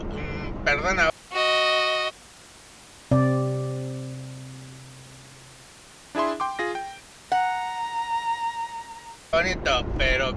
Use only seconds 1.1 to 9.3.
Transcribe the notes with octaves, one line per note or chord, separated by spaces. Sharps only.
F#4 D#5
C3 C4 D5
D4 E4 G#4 E5 C6
G5 C6 D6
F4 G#4 A#6
G5
F#5 A#5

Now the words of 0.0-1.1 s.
mm, perdona